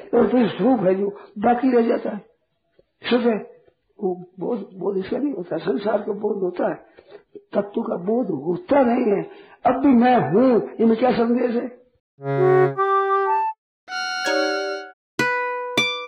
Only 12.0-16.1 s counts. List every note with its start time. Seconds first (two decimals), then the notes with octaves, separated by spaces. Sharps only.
12.20 C#3
12.37 F#4
12.77 G4 D6
13.27 A5
13.89 F#5 F6
14.25 D#4 G4 C#5 D5 G#6
15.19 B4
15.77 D6